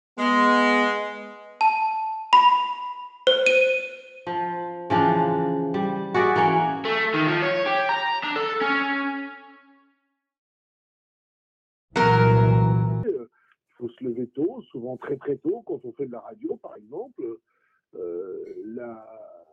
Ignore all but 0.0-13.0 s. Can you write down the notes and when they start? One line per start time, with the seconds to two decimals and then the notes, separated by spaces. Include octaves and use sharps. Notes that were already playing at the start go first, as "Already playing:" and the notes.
0.18 G#3 B3
1.61 A5
2.33 B5
3.27 C5
3.46 D#7
4.27 F3
4.90 C#3 E3 F3 D4
5.74 G3
6.14 F#4 G#4 D5 E5
6.36 E3 A#3 C#4 C#5
6.85 A3
7.14 D#3
7.27 F3
7.42 C#5
7.66 G4
7.89 A#5
8.24 D4
8.36 A4
8.61 C#4
11.96 C2 A#2 E3 F#3 A#4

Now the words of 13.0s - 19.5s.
Il faut se lever tôt, souvent très très tôt quand on fait de la radio, par exemple. la,